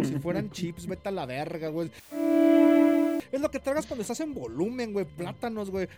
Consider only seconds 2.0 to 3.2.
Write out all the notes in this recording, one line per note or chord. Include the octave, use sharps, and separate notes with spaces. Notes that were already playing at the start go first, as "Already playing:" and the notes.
D4 E4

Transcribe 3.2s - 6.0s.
Es lo que tragas cuando estás en volumen, güey. Plátanos, güey.